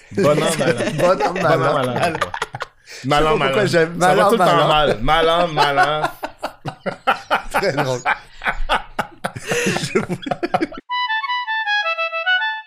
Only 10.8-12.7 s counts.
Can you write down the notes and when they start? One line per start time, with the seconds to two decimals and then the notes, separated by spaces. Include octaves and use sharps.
10.89 B5
11.08 A5
11.22 C#6
11.27 B5
11.46 A5
11.65 G#5
11.84 E5
11.97 E5
12.11 E5
12.25 F#5
12.40 A5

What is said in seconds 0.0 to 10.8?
Bon an, malin. Bon an, Bon malin. an, malin. Malin. Malin, Ça va malin, tout le temps mal. Malin, malin. Très drôle.